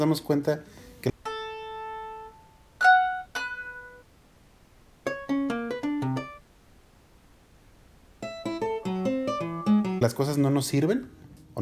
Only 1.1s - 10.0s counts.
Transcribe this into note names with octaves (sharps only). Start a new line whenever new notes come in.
A4
F#5 F6 F#6
B4 F#6
C#5
C#4
A#3
B4
D4
C3
D5
E5
E4
A4
F#3
C4
D5
E3
G#3
F#3